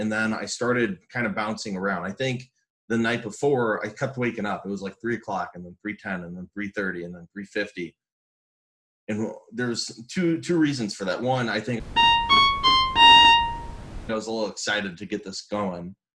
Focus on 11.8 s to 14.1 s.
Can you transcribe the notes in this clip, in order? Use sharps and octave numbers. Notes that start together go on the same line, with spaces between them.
A#5
C#6
C6
A#5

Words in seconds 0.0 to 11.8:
and then I started kind of bouncing around. I think the night before I kept waking up. It was like three o'clock, and then three ten, and then three thirty, and then three fifty and there's two two reasons for that. One, I think